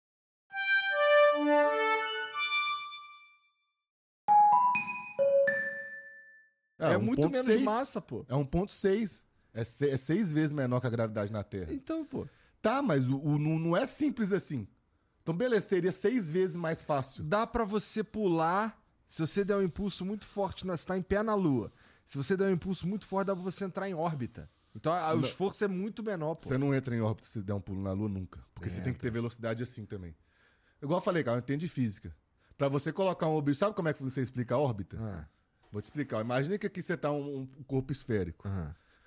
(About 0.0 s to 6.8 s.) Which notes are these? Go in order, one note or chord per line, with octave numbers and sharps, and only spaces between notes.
G5
D5
D4
A4
F#6
D6
G#5
B5
D#7
C#5
A6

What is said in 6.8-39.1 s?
É, É, muito 1.6. menos massa, pô. É 1,6. É, se- é seis vezes menor que a gravidade na Terra. Então, pô. Tá, mas o, o- não, não é simples assim. Então, beleza, seria seis vezes mais fácil. Dá pra você pular se você der um impulso muito forte, na, você tá em pé na Lua. Se você der um impulso muito forte, dá pra você entrar em órbita. Então a- o esforço é muito menor, pô. Você não entra em órbita se der um pulo na Lua nunca. Porque você tem que ter velocidade assim também. Igual eu falei, cara, eu entendo de física. Pra você colocar um objeto. Sabe como é que você explica a órbita? Ah, Vou te explicar. Imagina que aqui você tá um, um corpo esférico. aham.